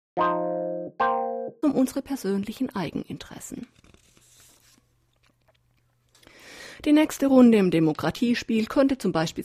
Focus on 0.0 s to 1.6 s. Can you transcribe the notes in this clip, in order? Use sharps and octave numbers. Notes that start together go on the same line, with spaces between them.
F3 D#4 C5
A#3 C5 G5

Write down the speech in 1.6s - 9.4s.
um unsere persönlichen Eigeninteressen. Die nächste Runde im Demokratiespiel könnte zum Beispiel